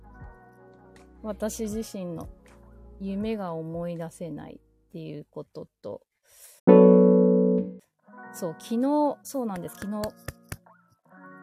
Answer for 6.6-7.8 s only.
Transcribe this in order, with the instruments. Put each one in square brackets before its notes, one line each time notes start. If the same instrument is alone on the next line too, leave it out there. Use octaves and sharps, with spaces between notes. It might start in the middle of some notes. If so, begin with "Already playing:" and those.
[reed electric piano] F#3 B3 D4 A4 B4 C#5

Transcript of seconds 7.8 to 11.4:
そう、昨日、そうなんです、昨日、